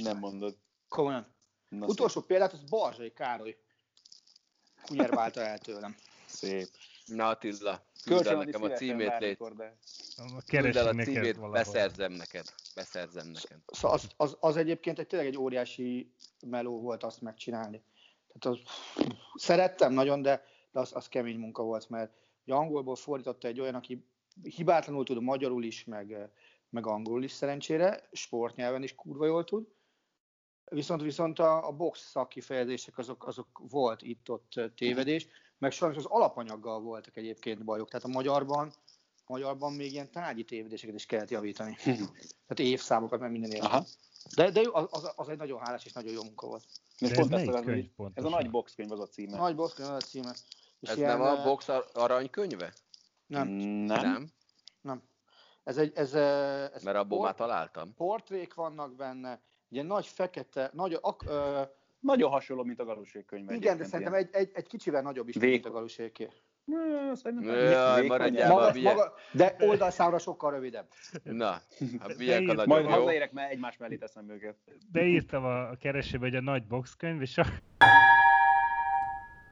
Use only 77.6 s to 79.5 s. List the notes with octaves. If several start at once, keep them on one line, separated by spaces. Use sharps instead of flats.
G5 A#5 G#6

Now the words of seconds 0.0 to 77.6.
Nem mondod. Komolyan. Na Utolsó szép. példát, az Barzsai Károly kunyerválta el tőlem. Szép. Na Attila, küld el nekem a címét, lét. Küld el a címét, valahol. beszerzem neked. Beszerzem neked. Szóval az, az, az, egyébként egy, tényleg egy óriási meló volt azt megcsinálni. Tehát az, szerettem nagyon, de, de az, az kemény munka volt, mert angolból fordította egy olyan, aki hibátlanul tud magyarul is, meg, meg angolul is szerencsére, sportnyelven is kurva jól tud, Viszont, viszont a, a box szakkifejezések azok, azok volt itt-ott tévedés, meg sajnos az alapanyaggal voltak egyébként bajok. Tehát a magyarban, a magyarban még ilyen tárgyi tévedéseket is kellett javítani. Tehát évszámokat, meg minden ilyen. De, de az, az, egy nagyon hálás és nagyon jó munka volt. De ez, pont ez, az, könyv, ez a nagy boxkönyv az a címe. Nagy boxkönyv az a címe. És ez ilyen, nem a box aranykönyve? Nem. Nem. Nem. nem. Ez egy, ez, ez Mert abból port, már találtam. Portrék vannak benne, Ugye nagy fekete, nagy, ak, ö, nagyon hasonló, mint a Galusék könyv. Igen, de szerintem egy, egy, egy kicsivel nagyobb is, Vég... mint a Galuséké. de oldalszámra sokkal rövidebb. Na, hát milyen a Majd hazaérek, mert egymás mellé teszem őket. Beírtam a keresőbe, hogy a nagy boxkönyv, és